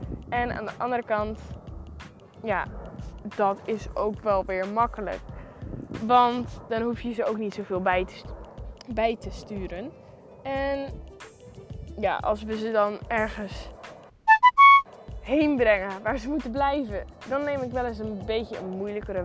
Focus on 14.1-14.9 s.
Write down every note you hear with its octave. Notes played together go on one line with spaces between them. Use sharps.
A5
B5
C#6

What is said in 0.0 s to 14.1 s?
En aan de andere kant, ja, dat is ook wel weer makkelijk. Want dan hoef je ze ook niet zoveel bij te, bij te sturen. En ja, als we ze dan ergens